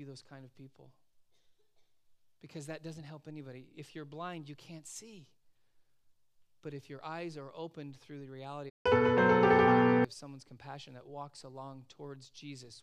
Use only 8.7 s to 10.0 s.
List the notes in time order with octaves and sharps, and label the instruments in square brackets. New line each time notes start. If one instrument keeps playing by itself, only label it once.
[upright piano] B4
B2 A4
B4
F#3 C5
A4
B3 G4
A4
G4
B2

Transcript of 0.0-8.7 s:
those kind of people. Because that doesn't help anybody. If you're blind, you can't see. But if your eyes are opened through the reality